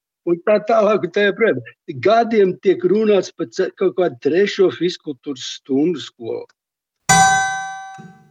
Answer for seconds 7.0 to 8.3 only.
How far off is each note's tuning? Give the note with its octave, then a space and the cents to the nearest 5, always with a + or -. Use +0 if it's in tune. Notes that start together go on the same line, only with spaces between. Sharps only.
G5 -30 B5 +25 D6 -25